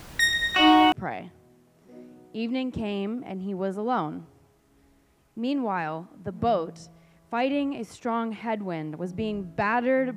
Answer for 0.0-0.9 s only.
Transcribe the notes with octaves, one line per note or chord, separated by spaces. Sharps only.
A#6
D#4 F#4